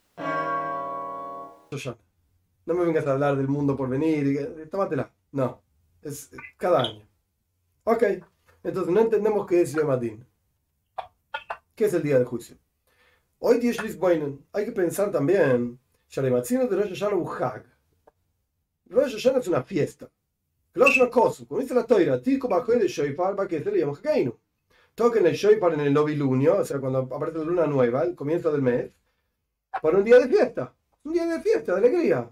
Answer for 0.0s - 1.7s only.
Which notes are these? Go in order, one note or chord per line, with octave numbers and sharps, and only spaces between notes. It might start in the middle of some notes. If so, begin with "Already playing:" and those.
G2 D#3 C#4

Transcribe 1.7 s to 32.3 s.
Hashanah. No me vengas a hablar del mundo por venir. que- Tómatela. No. Es cada año. Ok. Entonces no entendemos qué es Yom. ¿Qué es el día del juicio? Hoy es Boinen. Hay que pensar también. Shalematzino de Rosh Hashanah un Hag. Rosh Hashanah es una fiesta. Klosh no kosu. Como dice la toira, Tico bajo de Shoifar va que se le llama Hagainu. Toquen el Shoifar en el novilunio, o sea, cuando aparece la luna nueva, el comienzo del mes, para un día de fiesta. Un día de fiesta, de alegría.